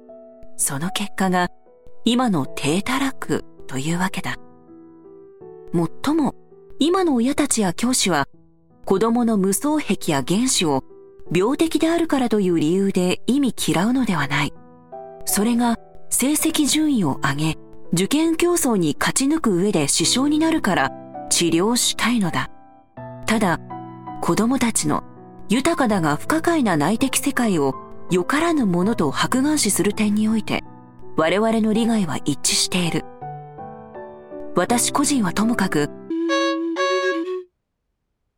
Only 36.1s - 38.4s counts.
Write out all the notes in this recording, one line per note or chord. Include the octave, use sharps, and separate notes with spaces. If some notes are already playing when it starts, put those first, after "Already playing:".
Already playing: E4
C#5
F#4 C#5
F#4
F#4
E4
F#4